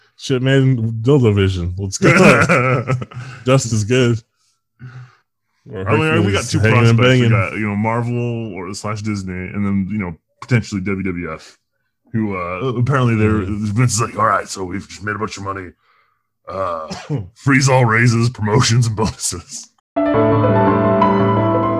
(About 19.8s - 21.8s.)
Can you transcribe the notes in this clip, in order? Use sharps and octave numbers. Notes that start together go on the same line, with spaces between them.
D4 E5
D5
A2 A4
A2
B4
G3
A5
A2 C6
G3 C6
G3 B5
A2
E4
B3
C6